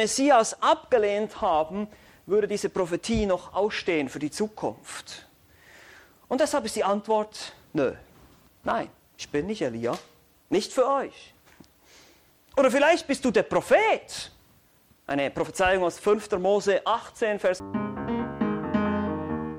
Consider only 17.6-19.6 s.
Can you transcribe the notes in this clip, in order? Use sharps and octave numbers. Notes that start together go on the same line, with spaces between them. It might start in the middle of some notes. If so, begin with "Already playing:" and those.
Already playing: G2
C3 G#3
C#2
A#3
C#2
D#3 G#3
F2
G#3
F2
D#3
D#2